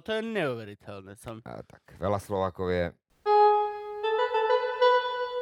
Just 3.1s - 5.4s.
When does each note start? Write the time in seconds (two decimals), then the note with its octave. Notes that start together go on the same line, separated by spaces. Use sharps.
3.26 G#4
4.04 A4
4.19 B4
4.34 A4
4.50 B4
4.81 B4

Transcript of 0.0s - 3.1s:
To je neuveriteľné. Som... A tak veľa Slovákov je,